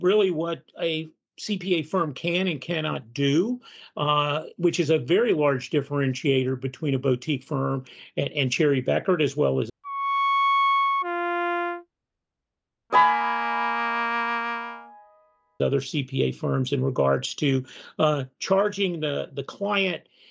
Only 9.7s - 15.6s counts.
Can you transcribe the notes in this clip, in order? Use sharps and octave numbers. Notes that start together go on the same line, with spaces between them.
C#6
F4
A#3 D#5 G#5 B5